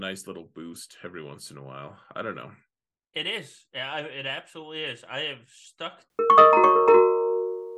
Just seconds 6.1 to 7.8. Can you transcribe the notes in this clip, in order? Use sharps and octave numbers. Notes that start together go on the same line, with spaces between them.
A#4
C#6
A#4 D#5 D#6
F#4 A#5
C#5 C#6
A#4
A#4 A#5
F#4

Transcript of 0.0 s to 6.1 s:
nice little boost every once in a while. I don't know. It is. Yeah, it absolutely is. I have stuck